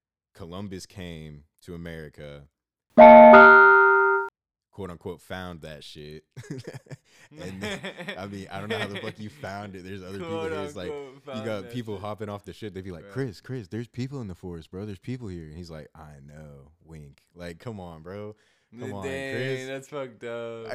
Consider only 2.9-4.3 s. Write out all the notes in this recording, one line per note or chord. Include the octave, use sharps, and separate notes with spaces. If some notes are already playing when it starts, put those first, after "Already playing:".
A#3 D#5 F5 A5 C#7
G4 A#5 D#6 F6 F#6 C7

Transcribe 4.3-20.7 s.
quote unquote found that shit. and I mean, I don't know how the fuck you found it. There's other people Quote, there's like you got people shit. hopping off the shit. They'd be like. Chris, Chris, there's people in the forest, bro. There's people here. And he's like, I know. Wink. Like, come on, bro. Come on, Dang, Chris. that's fucked up.